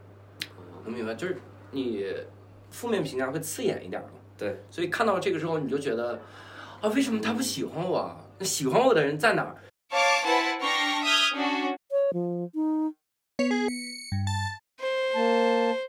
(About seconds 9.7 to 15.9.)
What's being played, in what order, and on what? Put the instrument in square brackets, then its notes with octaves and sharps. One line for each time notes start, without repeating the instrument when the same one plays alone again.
[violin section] C#5 F5 A5 C#6 D6 C7
E4 B4 C5 F#5 G#5 A5
D4 G5 C#6 F6 A#6 C7
E5 D#6 F6 G6 G#6
C#4 D4 F#4
[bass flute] C#5
F3
D#4
[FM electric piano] B3 [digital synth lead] C#5
[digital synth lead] G#4
C#7
[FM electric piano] G2
[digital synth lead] A5
[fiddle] C5
[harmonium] A#3 A5